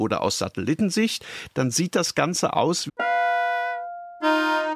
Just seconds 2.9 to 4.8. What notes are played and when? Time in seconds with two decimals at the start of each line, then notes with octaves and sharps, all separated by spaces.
2.99 B4 F5
4.23 D#4 F4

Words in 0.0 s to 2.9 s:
oder aus Satellitensicht, dann sieht das Ganze aus